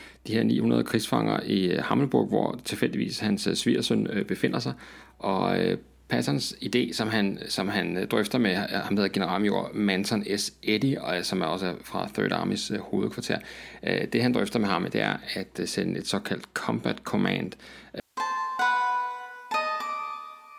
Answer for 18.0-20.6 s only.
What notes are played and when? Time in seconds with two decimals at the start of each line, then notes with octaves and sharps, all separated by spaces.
18.17 C5 A5
18.59 B4 F#5
19.51 D#5 A5
19.80 D6